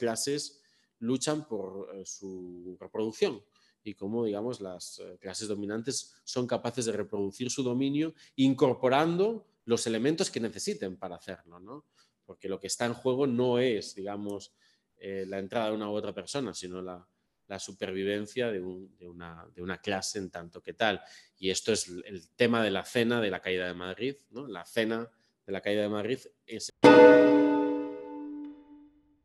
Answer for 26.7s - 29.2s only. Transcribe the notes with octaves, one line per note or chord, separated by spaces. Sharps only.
D4 G#4 B4 D#5 A5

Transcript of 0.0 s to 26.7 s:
clases luchan por eh, su reproducción y cómo, digamos, las eh, clases dominantes son capaces de reproducir su dominio incorporando los elementos que necesiten para hacerlo, ¿no? Porque lo que está en juego no es, digamos, eh, la entrada de una u otra persona, sino la, la supervivencia de, un, de, una, de, una, clase en tanto que tal. Y esto es el tema de la cena de la caída de Madrid. ¿no? La cena de la caída de Madrid es